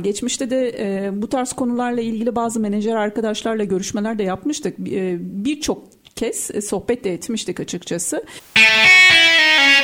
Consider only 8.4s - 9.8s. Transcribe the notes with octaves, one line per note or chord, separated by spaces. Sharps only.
A3
F#4
E4
D#4
C#4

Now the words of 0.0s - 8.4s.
Geçmişte de e, bu tarz konularla ilgili bazı menajer arkadaşlarla görüşmeler de yapmıştık. E, birçok kez e, sohbet de etmiştik açıkçası.